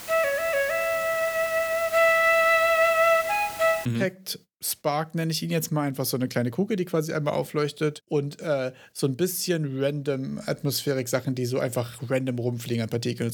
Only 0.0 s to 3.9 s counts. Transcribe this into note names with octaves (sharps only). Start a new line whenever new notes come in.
E5
C#5
E5
C#5
E5
E5
G#5
E5